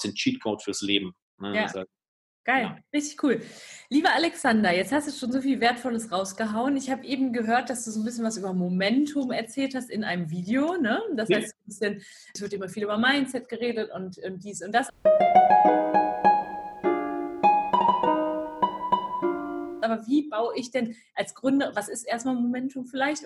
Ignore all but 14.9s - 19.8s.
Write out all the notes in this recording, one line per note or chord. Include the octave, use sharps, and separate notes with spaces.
D#5
F5
F#5
G#5
D#4 G#4 B4 F#5
G#5
G#5
D4 F4 G#4
G#5
B5
A#5
B5
D#4 F#4 B4 A#5
B5
B5
D4 F4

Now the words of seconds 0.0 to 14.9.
den Cheatcode fürs Leben. Ne? Ja. Das Geil, ja. richtig cool. Lieber Alexander, jetzt hast du schon so viel Wertvolles rausgehauen. Ich habe eben gehört, dass du so ein bisschen was über Momentum erzählt hast in einem Video. Ne? Das ja. heißt, ein bisschen, es wird immer viel über Mindset geredet und, und dies und das.